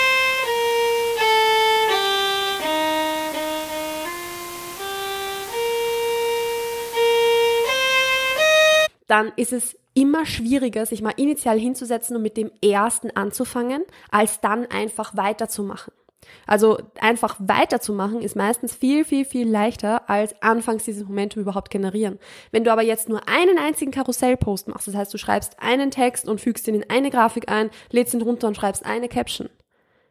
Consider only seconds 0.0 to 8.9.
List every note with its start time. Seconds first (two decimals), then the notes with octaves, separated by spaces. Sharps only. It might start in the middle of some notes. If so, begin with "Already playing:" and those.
Already playing: C5
0.45 A#4
1.17 A4
1.90 G4
2.61 D#4
3.34 D#4
3.70 D#4
4.06 F4
4.78 G4
5.50 A#4
6.93 A#4
7.66 C5
8.38 D#5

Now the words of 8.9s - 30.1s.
dann ist es immer schwieriger, sich mal initial hinzusetzen und mit dem ersten anzufangen, als dann einfach weiterzumachen. Also einfach weiterzumachen ist meistens viel, viel, viel leichter, als anfangs dieses Momentum überhaupt generieren. Wenn du aber jetzt nur einen einzigen Karussellpost machst, das heißt, du schreibst einen Text und fügst ihn in eine Grafik ein, lädst ihn runter und schreibst eine Caption,